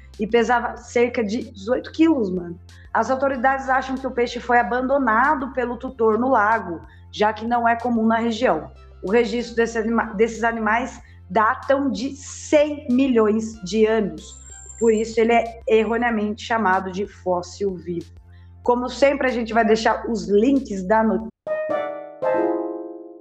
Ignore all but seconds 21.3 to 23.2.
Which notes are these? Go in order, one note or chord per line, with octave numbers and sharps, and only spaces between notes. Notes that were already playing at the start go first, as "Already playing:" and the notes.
D#5
D#4 D5 E5 F#5
C5 D#5 E5 G#5 A5
E4 F4 G#4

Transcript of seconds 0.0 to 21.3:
e pesava cerca de 18 quilos, mano. As autoridades acham que o peixe foi abandonado pelo tutor no lago, já que não é comum na região. O registro desse anima desses animais datam de 100 milhões de anos. Por isso ele é erroneamente chamado de fóssil vivo. Como sempre, a gente vai deixar os links da